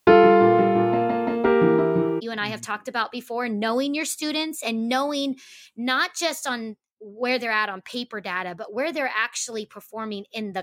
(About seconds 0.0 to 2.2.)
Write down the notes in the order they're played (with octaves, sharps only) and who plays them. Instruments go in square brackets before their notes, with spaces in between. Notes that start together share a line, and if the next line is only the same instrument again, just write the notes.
[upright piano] G3 [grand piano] F4 A4
[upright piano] G3
A#2
G3
A#2
A#3
A#3
A#3
[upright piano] A#3 [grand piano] G4 A#4
[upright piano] E3
E4
E3